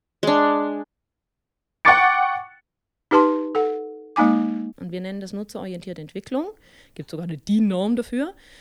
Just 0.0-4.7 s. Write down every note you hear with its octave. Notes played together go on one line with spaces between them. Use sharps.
G#3 D4
F#5 G5 C#6 D6 A6 C#7
D#4 G4 B4 A5 C6
A4 F#5
G#3 A#3 D#4 G#5 D6